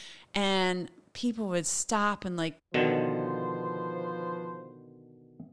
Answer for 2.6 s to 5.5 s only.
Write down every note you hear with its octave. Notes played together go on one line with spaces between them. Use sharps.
B2 D3 D#3 F3 B4 C5